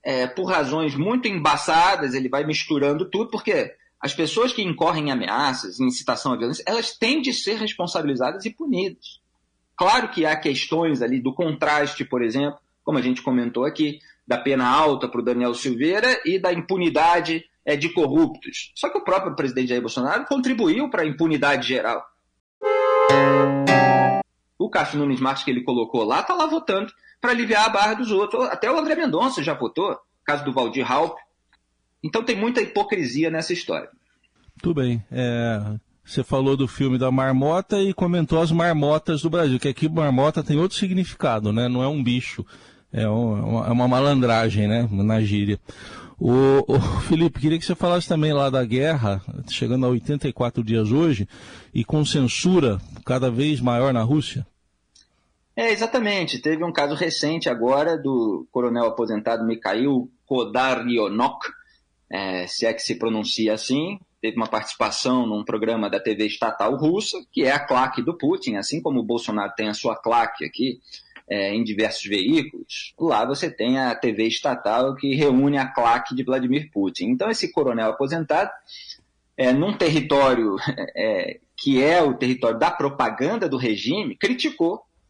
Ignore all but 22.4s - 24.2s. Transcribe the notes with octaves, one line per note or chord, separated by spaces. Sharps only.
G#4 A4 C5
C#3
C3 F#3 G3 G4 E5 G#5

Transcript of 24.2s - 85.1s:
O Cássio Nunes Marques que ele colocou lá, está lá votando para aliviar a barra dos outros. Até o André Mendonça já votou, caso do Valdir Halp. Então tem muita hipocrisia nessa história. Tudo bem. É, você falou do filme da marmota e comentou as marmotas do Brasil, que aqui marmota tem outro significado, né? Não é um bicho. É uma, é uma malandragem, né? Na gíria. O, o, Felipe, queria que você falasse também lá da guerra, chegando a 84 dias hoje, e com censura cada vez maior na Rússia. É, exatamente. Teve um caso recente agora do coronel aposentado Mikhail Kodarionok, é, se é que se pronuncia assim. Teve uma participação num programa da TV estatal russa, que é a claque do Putin, assim como o Bolsonaro tem a sua claque aqui, é, em diversos veículos, lá você tem a TV estatal que reúne a claque de Vladimir Putin. Então, esse coronel aposentado, é, num território é, que é o território da propaganda do regime, criticou